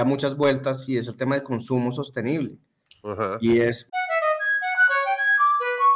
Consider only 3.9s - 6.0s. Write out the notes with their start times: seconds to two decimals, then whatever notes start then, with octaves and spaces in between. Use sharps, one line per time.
3.93 F#5
4.08 E5
4.21 D#5
4.39 G#6
4.61 F#5
4.76 F#6
4.89 C#5
5.05 G5
5.17 G#6
5.38 D6
5.60 B4
5.79 C#6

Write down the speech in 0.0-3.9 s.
muchas vueltas y es el tema del consumo sostenible. Y es,